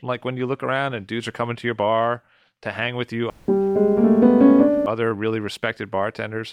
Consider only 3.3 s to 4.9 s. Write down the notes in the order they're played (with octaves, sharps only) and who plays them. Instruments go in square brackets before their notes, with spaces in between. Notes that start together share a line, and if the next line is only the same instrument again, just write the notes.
[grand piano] G3
G#3
A#3
A3
B3
C#4
D4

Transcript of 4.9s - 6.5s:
other really respected bartenders?